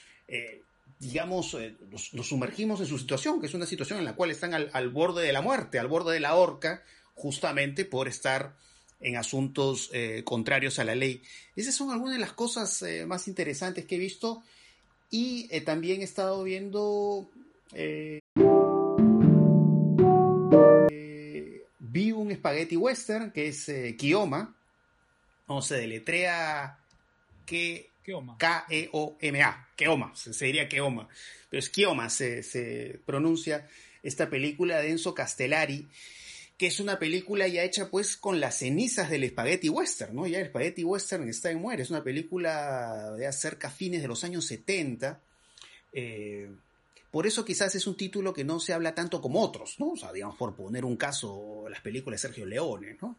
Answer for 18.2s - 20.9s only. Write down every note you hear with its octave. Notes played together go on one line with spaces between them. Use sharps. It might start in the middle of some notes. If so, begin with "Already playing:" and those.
D4 E4 G4
A3 F4
D#3 F#3 G3 D4
A#2 F#4
F#3 D#4 A#4 D5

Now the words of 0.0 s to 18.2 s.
eh, digamos, eh, los, sumergimos en su situación, que es una situación en la cual están al, al, borde de la muerte, al borde de la horca, justamente por estar en asuntos eh, contrarios a la ley. Esas son algunas de las cosas más interesantes que he visto y también he estado viendo